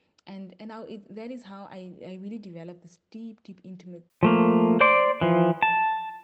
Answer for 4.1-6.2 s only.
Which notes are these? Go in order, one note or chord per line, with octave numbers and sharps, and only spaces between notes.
F3 A3 A#3
C5 D5 C6 D6
E3 F3
A5